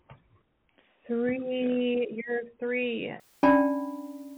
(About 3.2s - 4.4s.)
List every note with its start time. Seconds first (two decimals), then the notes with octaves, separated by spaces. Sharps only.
3.43 C#4 D4 D5 G5 A5 B5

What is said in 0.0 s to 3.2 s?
Three, you're three.